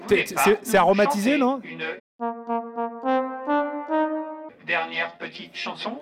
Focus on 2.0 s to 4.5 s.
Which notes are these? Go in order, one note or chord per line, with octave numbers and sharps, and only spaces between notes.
A#3
A#3
A#3
C4
D4
D#4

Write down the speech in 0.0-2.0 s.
c'est aromatisé, non Une